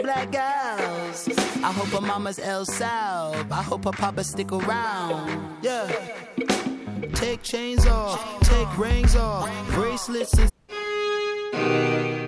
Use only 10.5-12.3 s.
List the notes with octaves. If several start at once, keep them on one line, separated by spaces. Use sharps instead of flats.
G#4
B2 D#3 G4